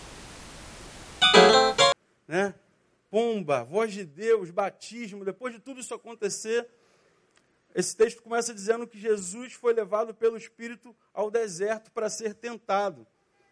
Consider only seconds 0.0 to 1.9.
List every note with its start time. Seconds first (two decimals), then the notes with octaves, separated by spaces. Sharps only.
1.22 F#5 D6 D#6
1.34 F#3 A3 A#3 D#4 E4 G#4
1.49 A3 C4
1.79 A#4 C#5 F5 A#5 C6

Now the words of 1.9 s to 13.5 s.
né? Pomba, voz de Deus, batismo, depois de tudo isso acontecer, esse texto começa dizendo que Jesus foi levado pelo Espírito ao deserto para ser tentado.